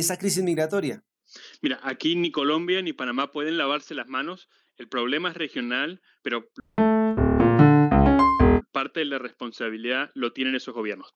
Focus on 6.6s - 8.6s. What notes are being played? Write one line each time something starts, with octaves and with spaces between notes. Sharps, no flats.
A3
D1
A#2
D3
C#2
C#4
C6
E1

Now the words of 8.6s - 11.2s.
parte de la responsabilidad lo tienen esos gobiernos.